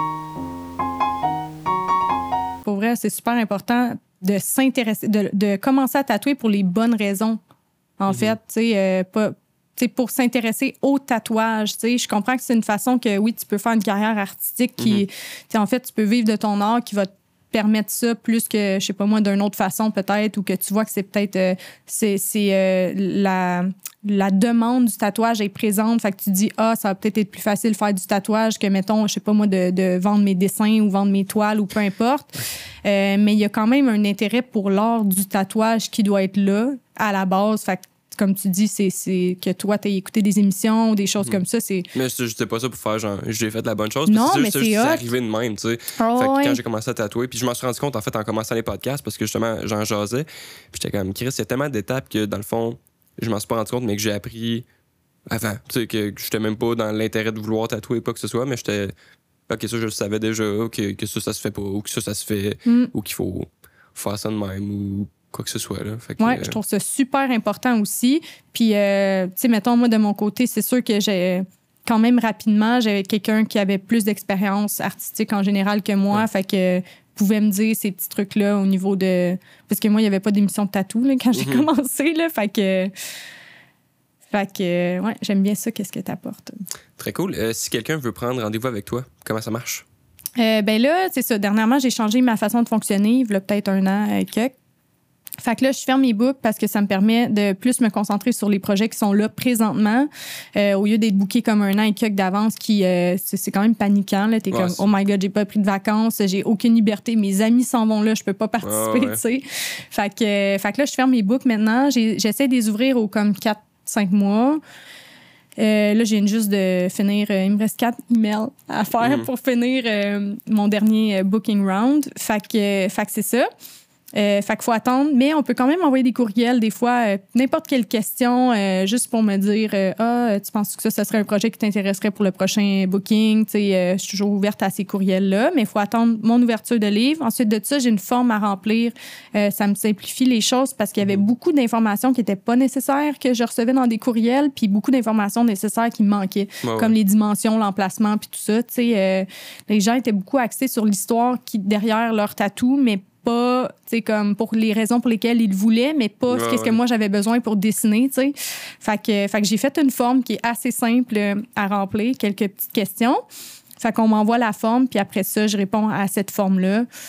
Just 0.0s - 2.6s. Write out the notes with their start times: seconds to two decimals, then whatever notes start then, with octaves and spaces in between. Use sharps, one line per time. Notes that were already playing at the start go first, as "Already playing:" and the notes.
Already playing: D#3 A#5 C#6
0.36 F2
0.79 F2 G#5 C6
1.00 G#5 C6
1.22 D#3 F#5 A#5
1.66 F#3 A#5 C#6
1.88 A#5 C#6
2.01 A#5
2.09 F2 G#5 C6
2.32 F#5 A#5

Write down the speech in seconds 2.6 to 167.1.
Pour vrai, c'est super important de s'intéresser, de, de commencer à tatouer pour les bonnes raisons. En fait, tu sais, euh, pas. tu sais, pour s'intéresser au tatouage, tu sais, je comprends que c'est une façon que oui, tu peux faire une carrière artistique qui, tu sais, en fait, tu peux vivre de ton art qui va te permettre ça plus que, je sais pas moi, d'une autre façon peut-être, ou que tu vois que c'est peut-être, euh, c'est, c'est euh, la, la demande du tatouage est présente, fait que tu dis, ah, ça va peut-être être plus facile de faire du tatouage que, mettons, je sais pas moi, de, de vendre mes dessins ou vendre mes toiles ou peu importe. Euh, mais il y a quand même un intérêt pour l'art du tatouage qui doit être là à la base. Fait que, comme tu dis, c'est, que toi, tu écouté des émissions ou des choses comme ça. C'est Mais sais pas ça pour faire genre, j'ai fait la bonne chose. Non, parce que mais c'est arrivé de même, tu sais. Ah fait que quand j'ai commencé à tatouer, puis je m'en suis rendu compte en fait en commençant les podcasts parce que justement j'en jasais, puis j'étais comme Chris, il y a tellement d'étapes que dans le fond, je m'en suis pas rendu compte, mais que j'ai appris avant. Tu sais, que j'étais même pas dans l'intérêt de vouloir tatouer pas que ce soit, mais j'étais. Ok, ça je le savais déjà, que, que ça, ça se fait pas, ou que ça, ça se fait, Mm. ou qu'il faut faire ça de même, ou quoi que ce soit. Là. Fait que, Ouais, euh, je trouve ça super important aussi. Puis, euh, tu sais, mettons, moi, de mon côté, c'est sûr que j'ai quand même rapidement, j'avais quelqu'un qui avait plus d'expérience artistique en général que moi. Ouais. Fait que pouvait me dire ces petits trucs-là au niveau de. Parce que moi, il n'y avait pas d'émission de tatou là, quand j'ai Mhm. commencé. Là, fait que. Fait que, ouais, j'aime bien ça, qu'est-ce que tu apportes. Très cool. Euh, si quelqu'un veut prendre rendez-vous avec toi, comment ça marche? Euh, ben là, c'est ça. Dernièrement, j'ai changé ma façon de fonctionner, il y a peut-être un an euh, quelques. Fait que là, je ferme mes books parce que ça me permet de plus me concentrer sur les projets qui sont là présentement, euh, au lieu d'être booké comme un an et quelques d'avance, qui euh, c'est quand même paniquant. Là, t'es Ouais, comme oh my god, j'ai pas pris de vacances, j'ai aucune liberté, mes amis s'en vont là, je peux pas participer, Ouais, ouais. tu sais. Fait que, euh, fait que là, je ferme mes books maintenant. J'essaie de les ouvrir au comme 4-5 mois. Euh, là, je viens juste de finir. euh, il me reste quatre emails à faire Mhm. pour finir euh, mon dernier euh, booking round. Fait que, fait que c'est ça. Euh, fait qu'il faut attendre, mais on peut quand même envoyer des courriels des fois, euh, n'importe quelle question, euh, juste pour me dire euh, ah tu penses que ça, ça serait un projet qui t'intéresserait pour le prochain booking, tu sais, euh, je suis toujours ouverte à ces courriels là, mais il faut attendre mon ouverture de livre. Ensuite de ça, j'ai une forme à remplir. Euh, ça me simplifie les choses parce qu'il y avait beaucoup d'informations qui étaient pas nécessaires que je recevais dans des courriels, puis beaucoup d'informations nécessaires qui me manquaient ouais. comme les dimensions, l'emplacement, puis tout ça. Tu sais, euh, les gens étaient beaucoup axés sur l'histoire qui derrière leur tatou, mais pas, comme pour les raisons pour lesquelles ils le voulaient, mais pas Ouais, ce qu'est-ce que ouais. moi j'avais besoin pour dessiner, tu sais. Fait que, fait que j'ai fait une forme qui est assez simple à remplir, quelques petites questions. Fait qu'on m'envoie la forme, puis après ça, je réponds à cette forme-là.